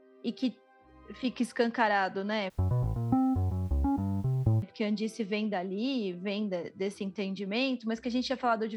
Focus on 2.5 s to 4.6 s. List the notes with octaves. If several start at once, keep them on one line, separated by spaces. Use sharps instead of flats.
F#2
B2
A1
A#2
C4
F#2
F#2
C#2
C#4
G2
C3
A2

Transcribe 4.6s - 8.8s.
Porque Andice vem dali, vem de- desse entendimento, mas que a gente tinha falado de